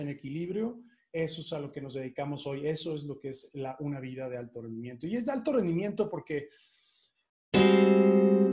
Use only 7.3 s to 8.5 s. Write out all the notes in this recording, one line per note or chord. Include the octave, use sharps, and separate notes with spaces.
G3 G#3 C4 F#4 C5